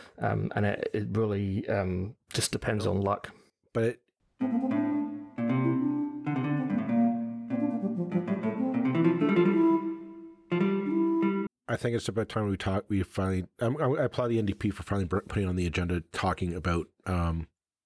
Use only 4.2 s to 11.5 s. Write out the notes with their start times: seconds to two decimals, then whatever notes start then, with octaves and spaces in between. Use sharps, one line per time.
4.40 A2 C4
4.51 A#3
4.61 C4
4.71 A2 D4
5.38 A#2
5.49 C3
5.64 E4
5.80 D4
6.27 D3
6.36 C3
6.44 D3
6.57 C4
6.70 G2 A#3
6.78 A2
6.88 A#2 A#3
7.50 A#2 C4
7.60 D4
7.71 A#3
7.81 G3
7.96 F3
8.12 G2 F3
8.27 A2 G3
8.43 A2 A3
8.58 C4
8.74 A#2
8.85 C3
8.95 E3
9.04 F3 E4
9.20 A3 D4
9.29 G3
9.36 F3 F4
9.45 G3
9.52 E4
10.52 F3
10.60 G3
10.86 D4
10.91 E4
11.22 G3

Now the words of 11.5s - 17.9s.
I think it's about time we talk. We finally, um, I applaud the NDP for finally putting on the agenda talking about um,